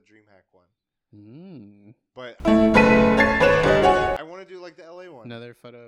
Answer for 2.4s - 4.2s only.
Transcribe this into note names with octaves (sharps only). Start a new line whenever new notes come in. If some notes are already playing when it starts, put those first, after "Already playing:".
A3 E4
F#1 A3 B4 A5 B6 D#7
C#5 A5 G#6 A6 C7
G#1 B4 C#5 F#6 E7
G1 G3 D#5
F#4 C#5 F#5 G#5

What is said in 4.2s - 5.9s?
I want to do like the LA one. Another photo